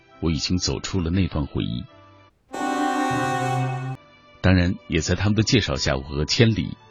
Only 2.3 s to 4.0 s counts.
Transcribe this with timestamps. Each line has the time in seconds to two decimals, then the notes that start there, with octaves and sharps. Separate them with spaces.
2.54 C4 D4 F#4 G4
3.10 C3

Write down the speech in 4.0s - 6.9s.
当然，也在他们的介绍下，我和千里